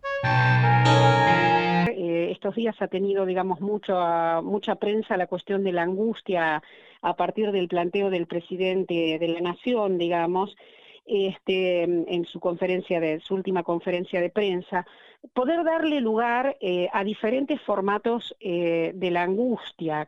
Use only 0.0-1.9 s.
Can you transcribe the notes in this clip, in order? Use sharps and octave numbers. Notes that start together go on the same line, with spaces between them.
C#5
B1 G5 A5
A#4 G#5
C#4 D#4 A4
F3 F4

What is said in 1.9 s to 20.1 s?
eh, estos días ha tenido, digamos, mucho, mucha prensa la cuestión de la angustia a partir del planteo del presidente de la Nación, digamos, este, en su conferencia de su última conferencia de prensa, poder darle lugar eh, a diferentes formatos eh, de la angustia,